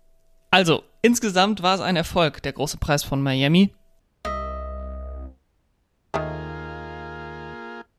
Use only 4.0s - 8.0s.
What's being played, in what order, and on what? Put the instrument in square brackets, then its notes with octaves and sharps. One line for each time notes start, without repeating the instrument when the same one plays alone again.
[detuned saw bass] C2 [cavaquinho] D#5 E5
[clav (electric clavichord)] D#2 [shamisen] D#3 A3 [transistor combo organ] A#3 F4 G#4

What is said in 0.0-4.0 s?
Also, insgesamt war es ein Erfolg, der große Preis von Miami.